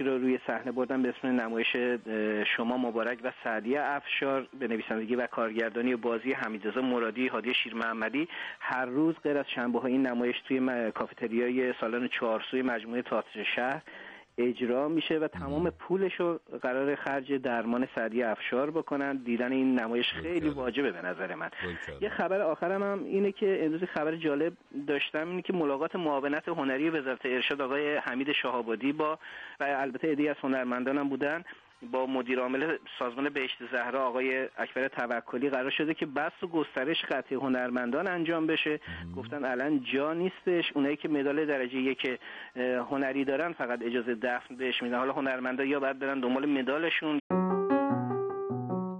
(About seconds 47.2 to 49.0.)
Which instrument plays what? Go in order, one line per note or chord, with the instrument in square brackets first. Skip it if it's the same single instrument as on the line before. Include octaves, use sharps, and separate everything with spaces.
[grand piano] F#3
G4
C#4
B2
G4
G4
B2
F#3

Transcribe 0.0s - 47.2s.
رو روی صحنه بردن به اسم نمایش شما مبارک و سعدی افشار به نویسندگی و کارگردانی بازی حمیدرضا مرادی هادی شیر محمدی. هر روز غیر از شنبه ها این نمایش توی کافتریای سالن چهارسوی مجموعه تئاتر شهر. اجرا میشه و تمام پولش رو قرار خرج درمان سعدی افشار بکنن. دیدن این نمایش خیلی واجبه به نظر من. یه خبر آخرم هم اینه که امروز خبر جالب داشتم اینه که ملاقات معاونت هنری وزارت ارشاد آقای حمید شهابادی با و البته عده‌ای از هنرمندان هم بودن. با مدیر عامل سازمان بهشت زهرا آقای اکبر توکلی قرار شده که بست و گسترش قطعی هنرمندان انجام بشه. گفتن الان جا نیستش. اونایی که مدال درجه یک هنری دارن فقط اجازه دفن بهش میدن. حالا هنرمندا یا بعد برن دنبال مدالشون